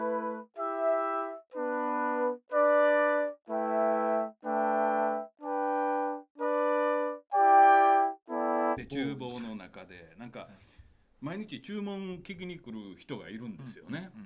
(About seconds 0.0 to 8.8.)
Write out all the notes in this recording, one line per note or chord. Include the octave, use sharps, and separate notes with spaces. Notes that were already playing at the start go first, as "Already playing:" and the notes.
Already playing: A3 E4 B4
E4 G4 E5
B3 D4 B4
D4 B4 D5
A3 E4 B4 E5 G5
A3 D4 B4 E5 G5
D4 B4 G5
D4 B4 D5
E4 G4 D5 G5
B3 E4 A4 D5 G5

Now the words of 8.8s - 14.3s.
で厨房の中でなんか毎日注文聞きに来る人がいるんですよね。